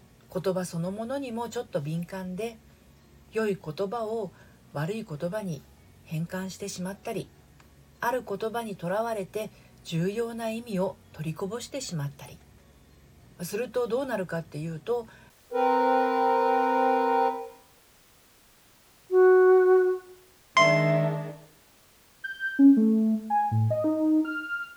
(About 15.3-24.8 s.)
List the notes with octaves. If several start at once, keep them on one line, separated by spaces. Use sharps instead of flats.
C4 A#4 B4
F#4
D#3 G#3 D4 E5 C6
G6
C#4
A3
G#5
A2
D#5
D#4
F6